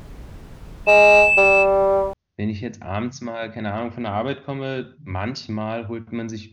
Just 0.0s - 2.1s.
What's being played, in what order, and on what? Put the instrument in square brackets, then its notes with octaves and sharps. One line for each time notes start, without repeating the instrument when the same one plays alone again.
[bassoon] G#3 [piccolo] E7
[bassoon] G3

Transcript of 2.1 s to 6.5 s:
wenn ich jetzt abends mal, keine Ahnung, von der Arbeit komme, manchmal holt man sich